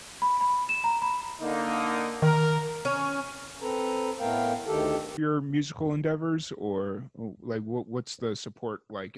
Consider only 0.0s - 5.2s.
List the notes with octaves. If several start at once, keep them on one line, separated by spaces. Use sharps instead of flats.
B5
B5
E7
A#5
B5
D3 A#3 D#4
D#3 A#4
C#4
C4 A4 B4 A#5
A2 A3 B3 A#4 F5 G5
D2 D#3 G4 A4